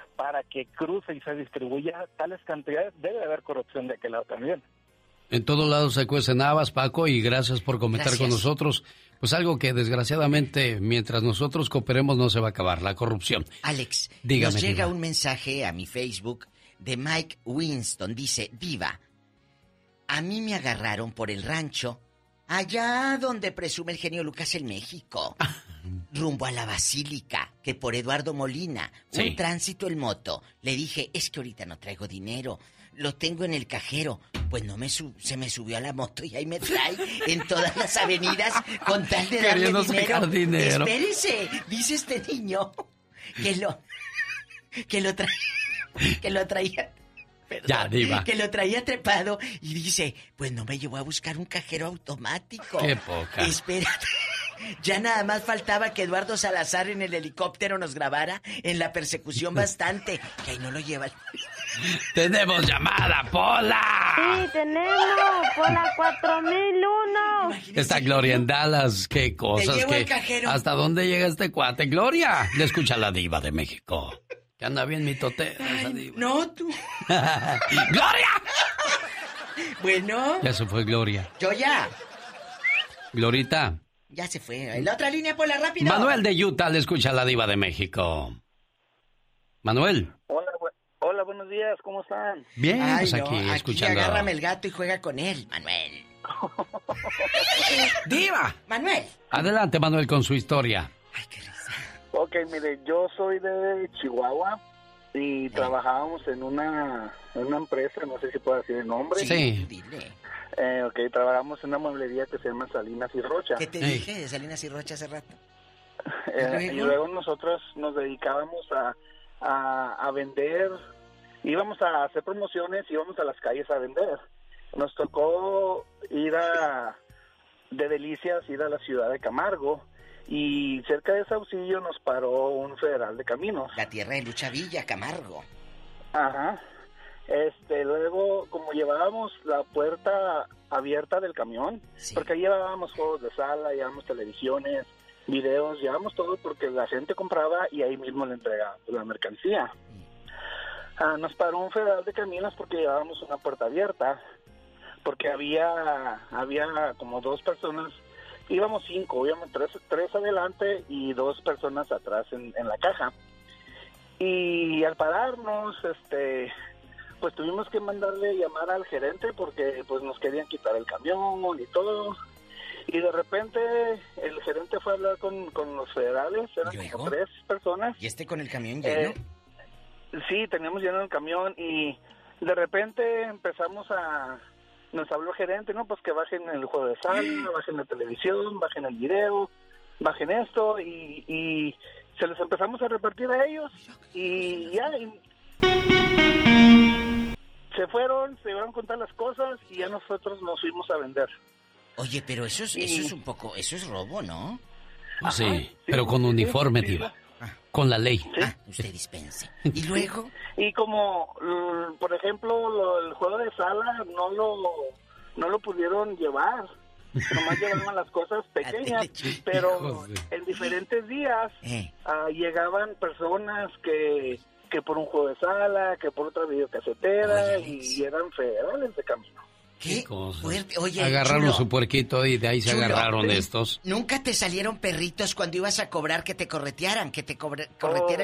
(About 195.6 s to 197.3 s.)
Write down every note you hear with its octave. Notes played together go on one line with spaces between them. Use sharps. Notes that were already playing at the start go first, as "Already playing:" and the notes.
F#4
F#4
D#4
A#3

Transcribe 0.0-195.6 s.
para que cruce y se distribuya tales cantidades, debe de haber corrupción de aquel lado también. En todos lados se cuecen habas, Paco, y gracias por comentar Gracias. con nosotros. Pues algo que desgraciadamente, mientras nosotros cooperemos, no se va a acabar, la corrupción. Alex, Dígame, nos llega Diva. un mensaje a mi Facebook de Mike Winston. Dice, Diva, a mí me agarraron por el rancho, allá donde presume el genio Lucas en México, rumbo a la Basílica, que por Eduardo Molina, Sí. un tránsito en moto. Le dije, es que ahorita no traigo dinero, lo tengo en el cajero. Pues no me su- se me subió a la moto y ahí me trae en todas las avenidas con tal de darle dinero. dinero. Espérese, dice este niño que lo que lo traía que lo traía ya, diva. Que lo traía trepado y dice, pues no me llevó a buscar un cajero automático. Qué poca. Espérate. Ya nada más faltaba que Eduardo Salazar en el helicóptero nos grabara en la persecución bastante. Que ahí no lo lleva. Tenemos llamada, Pola. Sí, tenemos, Pola 4001. Está Gloria en Dallas, qué cosas llevo que... al cajero. ¿Hasta dónde llega este cuate? Gloria, le escucha la diva de México. Que anda bien mi tote. esa diva. No, tú. ¡Gloria! Bueno, Ya se fue Gloria. yo ya. Glorita. Ya se fue. En la otra línea, Pola, rápido. Manuel de Utah le escucha la diva de México. Manuel. Hola, bu- hola, buenos días, ¿cómo están? Bien, Ay, pues no, aquí, aquí escuchando. agárrame el gato y juega con él, Manuel. ¡Diva! Manuel. Adelante, Manuel, con su historia. Ok, mire, yo soy de Chihuahua y trabajábamos en una, en una empresa, no sé si puedo decir el nombre. Sí. Eh, ok, trabajamos en una mueblería que se llama Salinas y Rocha. ¿Qué te dije de Salinas y Rocha hace rato? Eh, ¿Y luego nosotros nos dedicábamos a, a, a vender, íbamos a hacer promociones, íbamos a las calles a vender. Nos tocó ir a, de Delicias, ir a la ciudad de Camargo y cerca de Saucillo nos paró un federal de caminos. La tierra de Lucha Villa, Camargo. Ajá. Este, luego, como llevábamos la puerta abierta del camión, porque ahí llevábamos juegos de sala, llevábamos televisiones, videos, llevábamos todo porque la gente compraba y ahí mismo le entregaba la mercancía. Ah, nos paró un federal de caminos porque llevábamos una puerta abierta, porque había, había como dos personas, íbamos cinco, íbamos tres, tres adelante y dos personas atrás en, en la caja. Y al pararnos, este, pues tuvimos que mandarle llamar al gerente porque pues nos querían quitar el camión y todo. Y de repente el gerente fue a hablar con, con los federales, eran como tres personas. ¿Y este con el camión lleno? Eh, sí, teníamos lleno el camión y de repente empezamos a... Nos habló el gerente, ¿no? Pues que bajen el juego de sala, bajen la televisión, bajen el video, bajen esto y, y se les empezamos a repartir a ellos y ya y